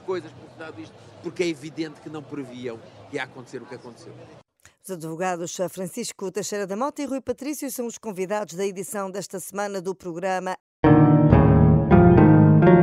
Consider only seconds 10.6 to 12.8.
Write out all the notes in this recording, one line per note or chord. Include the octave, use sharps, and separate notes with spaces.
A#2 D3 D#3
D#1 D#2 A2 C#3
E1 G#2 F3 G3
G#2 D#3 A3
F3 F#3